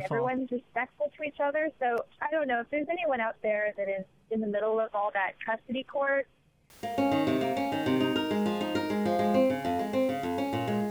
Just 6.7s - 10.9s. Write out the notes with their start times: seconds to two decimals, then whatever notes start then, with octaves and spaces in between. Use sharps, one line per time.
6.83 A#3
6.98 C#4
7.11 D#3
7.27 C3
7.41 A#3
7.57 C#4
7.72 D#3
7.86 C3
8.00 D#4
8.16 A#4
8.31 G#3
8.46 F3
8.61 D#4
8.75 A#4
8.90 G#3
9.05 F3
9.19 G#3
9.34 C4
9.50 C#3
9.65 F2
9.79 G#3
9.93 C4
10.09 C#3
10.23 F2
10.38 C#4
10.53 A#2
10.68 G#3